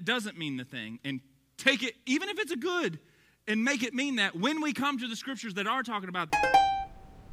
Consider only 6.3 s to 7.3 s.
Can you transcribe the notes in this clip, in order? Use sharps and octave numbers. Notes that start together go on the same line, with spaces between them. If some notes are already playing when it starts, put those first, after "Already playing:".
G#5
C5
G5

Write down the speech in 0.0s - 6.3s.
doesn't mean the thing and take it, even if it's a good, and make it mean that when we come to the scriptures that are talking about